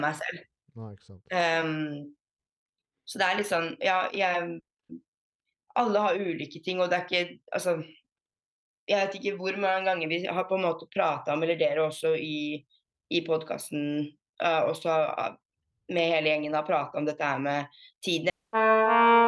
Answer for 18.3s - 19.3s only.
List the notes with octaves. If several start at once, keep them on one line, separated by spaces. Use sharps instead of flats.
A3
A#3